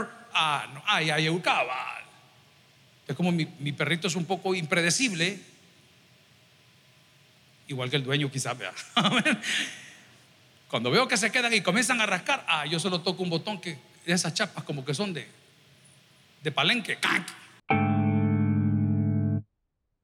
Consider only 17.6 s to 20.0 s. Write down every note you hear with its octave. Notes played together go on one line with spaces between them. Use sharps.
G#2 D3 A3 A4 G5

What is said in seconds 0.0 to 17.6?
ah, no, ay, ay, cabal. Es como mi, perrito es un poco impredecible, igual que el dueño quizás vea. Cuando veo que se quedan y comienzan a rascar, ah, yo solo toco un botón que esas chapas como que son de, de palenque.